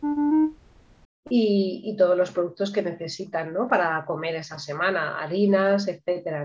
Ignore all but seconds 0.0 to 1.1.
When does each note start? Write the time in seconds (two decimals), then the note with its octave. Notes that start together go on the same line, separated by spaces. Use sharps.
0.02 D4
0.16 D4
0.31 D#4